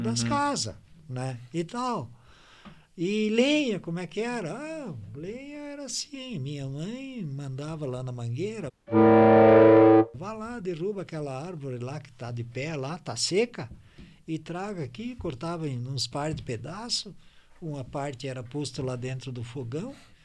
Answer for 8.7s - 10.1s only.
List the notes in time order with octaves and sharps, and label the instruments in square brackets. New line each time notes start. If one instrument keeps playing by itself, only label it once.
[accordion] A2 [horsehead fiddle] A#4 D5